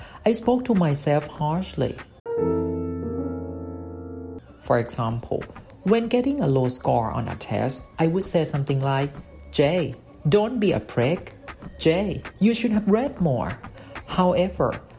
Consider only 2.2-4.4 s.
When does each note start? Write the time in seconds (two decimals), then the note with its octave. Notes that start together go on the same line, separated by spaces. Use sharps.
2.26 A#4
2.37 F2 E3 A4
3.02 A#3
3.18 C#4